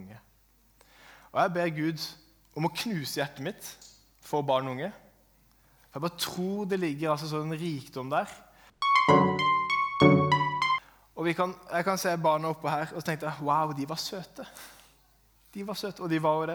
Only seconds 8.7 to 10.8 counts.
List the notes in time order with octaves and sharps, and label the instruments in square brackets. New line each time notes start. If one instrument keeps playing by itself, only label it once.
[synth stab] C#6
C6
F#2 D3 F#3 B5
C6
C#6
F#2 D3 F#3 C#6
B5
C6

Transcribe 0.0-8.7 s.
unge? Og jeg ber Gud om å knuse hjertet mitt for barn og unge. Jeg bare tror det ligger altså sånn rikdom der.